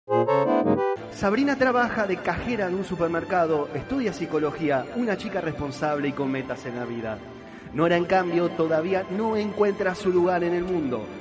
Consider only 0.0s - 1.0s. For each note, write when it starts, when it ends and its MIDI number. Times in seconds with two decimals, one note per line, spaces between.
0.10 0.22 46
0.10 0.22 68
0.10 0.22 72
0.28 0.43 49
0.28 0.43 69
0.28 0.43 72
0.28 0.43 73
0.28 0.43 82
0.45 0.61 57
0.45 0.61 59
0.45 0.61 62
0.45 0.61 64
0.45 0.61 72
0.45 0.61 74
0.63 0.73 43
0.63 0.73 49
0.63 0.73 54
0.63 0.73 56
0.63 0.73 58
0.63 0.73 63
0.76 0.93 67
0.76 0.93 71